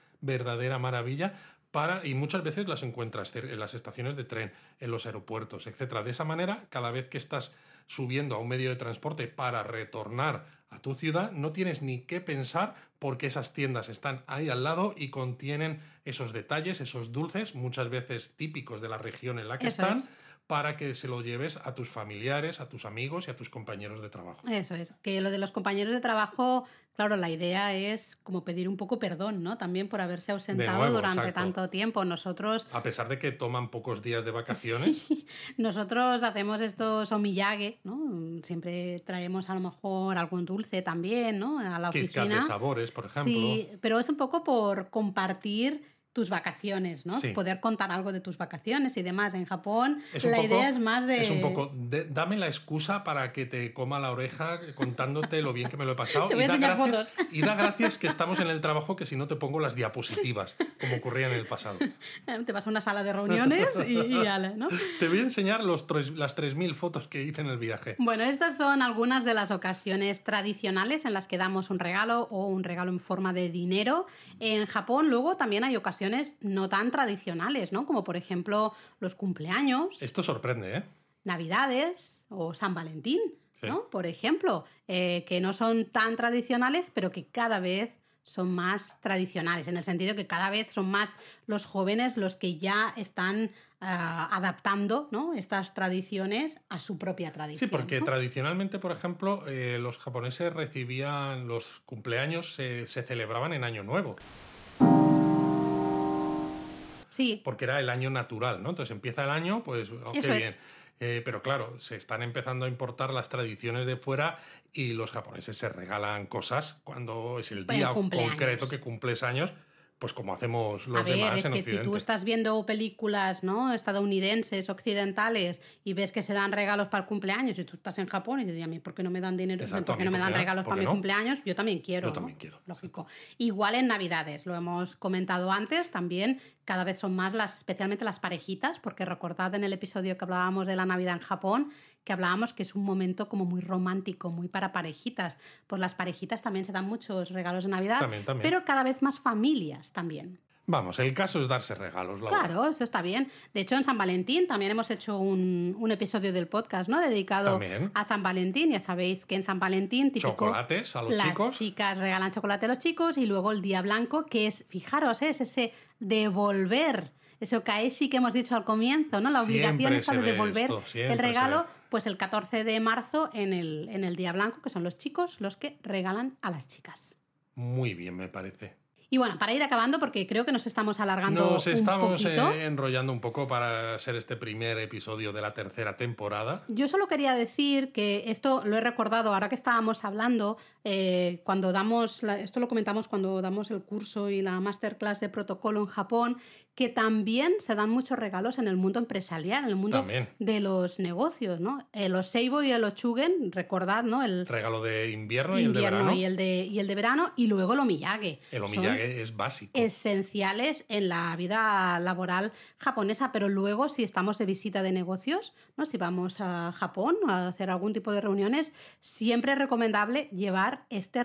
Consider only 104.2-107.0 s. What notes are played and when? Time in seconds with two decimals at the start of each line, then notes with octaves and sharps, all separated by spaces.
104.80 C3 D#3 F3 G3 A#3